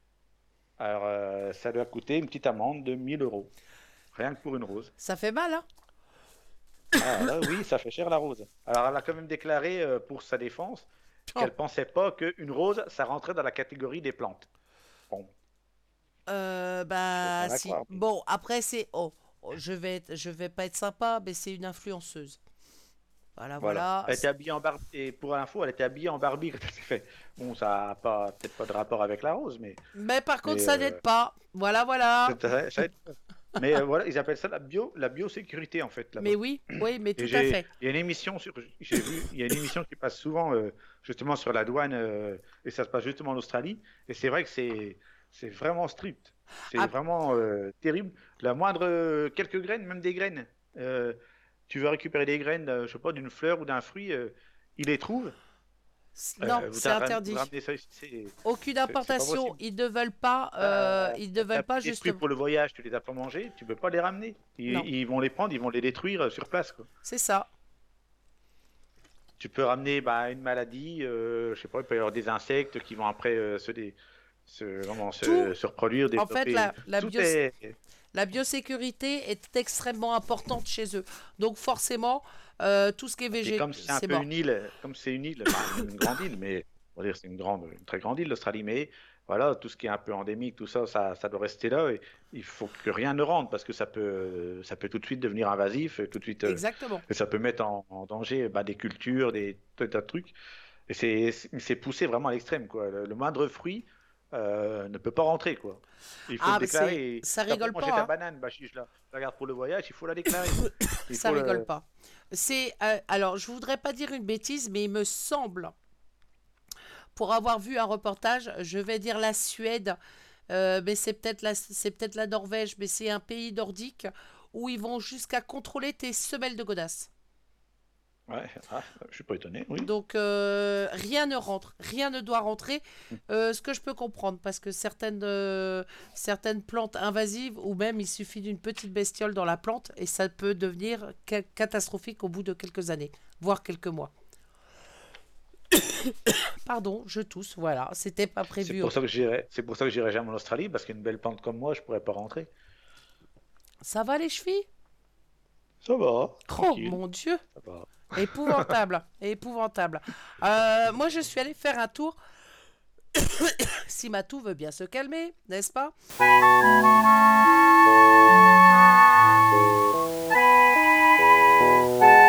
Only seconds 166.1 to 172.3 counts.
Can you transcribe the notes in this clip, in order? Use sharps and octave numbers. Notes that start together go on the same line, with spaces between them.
B2 G#5 B5
A5 C#6
A3 G#5 B5
A5 C#6
C#4 A5 C#6
E4
A2
F#3
B3
A2
G#2
E3
A5
B3 G#5 B5
D#4
E2
B2
G#3 F#5 A5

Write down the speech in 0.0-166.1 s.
Alors, euh, ça lui a coûté une petite amende de 1000 euros. Rien que pour une rose. Ça fait mal, hein Ah, là, oui, ça fait cher la rose. Alors, elle a quand même déclaré euh, pour sa défense qu'elle pensait pas qu'une rose, ça rentrait dans la catégorie des plantes. Bon, Euh, bah, si. Bon, après, c'est. Oh, oh, je vais, être- je vais pas être sympa, mais c'est une influenceuse. Voilà, voilà. Elle était habillée en Barbie. Et pour l'info, elle était habillée en Barbie quand elle s'est fait. Bon, ça a pas, peut-être pas de rapport avec la rose, mais. Mais par contre, Mais, ça euh, n'aide pas. Voilà, voilà. Ça- ça aide. Mais euh, voilà, ils appellent ça la bio, la biosécurité en fait. Mais oui, oui, mais tout à fait. Il y a une émission sur, j'ai vu, il y a une émission qui passe souvent euh, justement sur la douane et ça se passe justement en Australie. Et c'est vrai que c'est, c'est vraiment strict. C'est Ah. vraiment terrible. La moindre quelques graines, même des graines. Tu veux récupérer des graines, euh, je sais pas, d'une fleur ou d'un fruit, euh, ils les trouvent. Euh, Non, c'est interdit. ça Aucune importation. Ils ne veulent pas. euh, Euh, ils ne veulent pas justement. pour le voyage, tu les as pas mangés, tu peux pas les ramener. Ils, Non. ils vont les prendre, ils vont les détruire sur place. C'est ça. Tu peux ramener bah, une maladie, euh, je sais pas, il peut y avoir des insectes qui vont après euh, se, dé- se, vraiment, se, se reproduire. En fait, la- la Tout bio- est- La biosécurité est extrêmement importante chez eux. Donc forcément, euh, tout ce qui est végétal, comme c'est un peu mort. une île, comme c'est une île, une grande île, mais on va dire c'est une grande, une très grande île l'Australie, mais voilà, tout ce qui est un peu endémique, tout ça, ça, ça doit rester là. Et il faut que rien ne rentre parce que ça peut, ça peut tout de suite devenir invasif, et tout de suite. euh, Exactement. Et ça peut mettre en, en danger bah, des cultures, des tas de trucs. Et c'est- poussé vraiment à l'extrême, quoi. Le, le moindre fruit euh, ne peut pas rentrer, quoi. Il faut Ah, le déclarer. ça pas rigole pas, ta hein. banane, bah, si je la, la garde pour le voyage, il faut la déclarer. Il Ça le- rigole pas. C'est euh, alors, je voudrais pas dire une bêtise, mais il me semble, pour avoir vu un reportage, je vais dire la Suède, euh, mais c'est peut-être la, c'est peut-être la Norvège, mais c'est un pays nordique où ils vont jusqu'à contrôler tes semelles de godasses. Ouais, ah, je suis pas étonné, oui. Donc euh, rien ne rentre, rien ne doit rentrer. Euh, ce que je peux comprendre, parce que certaines, euh, certaines plantes invasives, ou même il suffit d'une petite bestiole dans la plante, et ça peut devenir ca- catastrophique au bout de quelques années, voire quelques mois. Pardon, je tousse, voilà, c'était pas C'est prévu. pour ça que j'irai, c'est pour ça que j'irai jamais en Australie, parce qu'une belle plante comme moi, je pourrais pas rentrer. Ça va les chevilles? Ça va. Oh mon dieu ça va. Épouvantable, épouvantable. Euh, moi, je suis allée faire un tour. si Matou veut bien se calmer, n'est-ce pas?